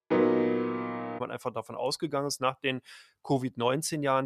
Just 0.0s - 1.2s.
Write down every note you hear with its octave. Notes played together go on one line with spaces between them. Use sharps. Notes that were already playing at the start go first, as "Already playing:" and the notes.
A#2 F#3 B3 D#4